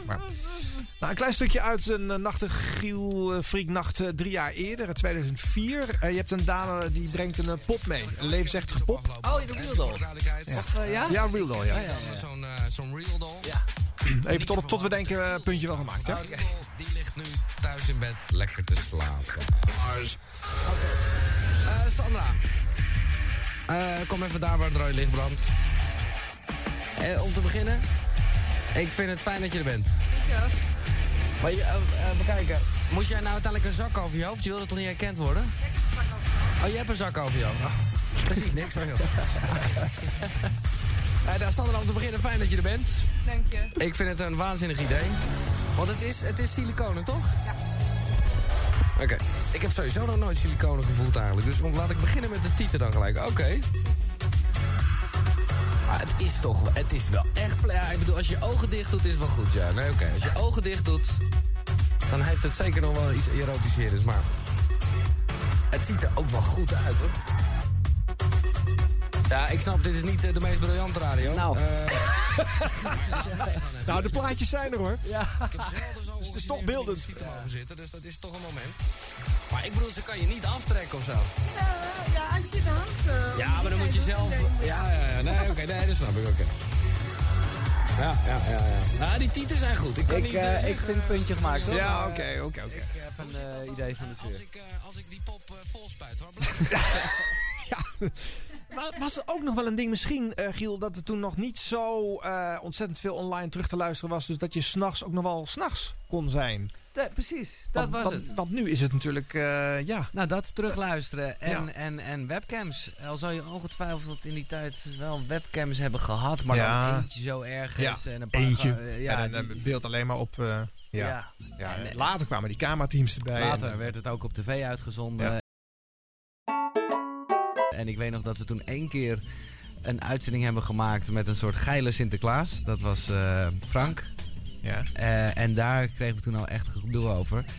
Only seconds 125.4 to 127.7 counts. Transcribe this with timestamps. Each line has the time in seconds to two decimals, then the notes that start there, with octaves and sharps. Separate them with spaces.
126.48 C#4 A5
126.75 E4 A4
126.89 C#4 D#5 B5
127.29 F#4 G4 D#5
127.56 C5 E5 B5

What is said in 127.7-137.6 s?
En ik weet nog dat we toen één keer een uitzending hebben gemaakt met een soort geile Sinterklaas. Dat was eh, Frank. Ja. Eh, en daar kregen we toen al echt gedoe over.